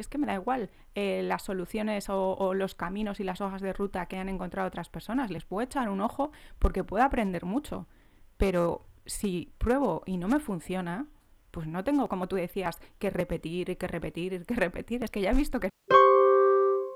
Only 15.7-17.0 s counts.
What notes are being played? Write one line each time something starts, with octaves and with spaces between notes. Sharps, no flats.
G4 C5 C#6